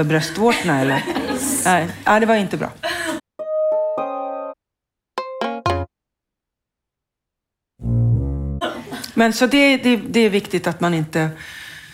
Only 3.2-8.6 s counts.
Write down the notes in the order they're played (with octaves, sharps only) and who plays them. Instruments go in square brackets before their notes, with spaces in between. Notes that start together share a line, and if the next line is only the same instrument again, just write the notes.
[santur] D#5
A4
C#4 C5 G5 D#6
[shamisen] C5
A#3 C#4
[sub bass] F2 [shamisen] C#3 F4
[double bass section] A#1
C#2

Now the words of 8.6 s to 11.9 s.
Men så det, det, det är viktigt att man inte